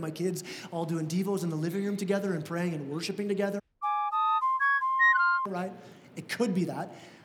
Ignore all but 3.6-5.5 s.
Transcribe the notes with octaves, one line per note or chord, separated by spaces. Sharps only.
G#5 D6
A5 D#6
C6
C#6 G#6
C6
A#6
F#6
F6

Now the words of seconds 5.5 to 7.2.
right? It could be that.